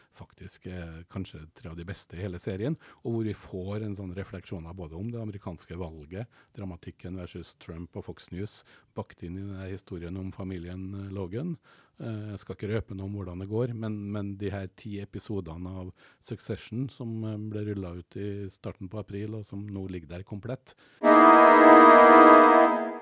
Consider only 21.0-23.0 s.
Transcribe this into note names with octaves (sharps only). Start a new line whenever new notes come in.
A#3 B3 D#4 E4 G#4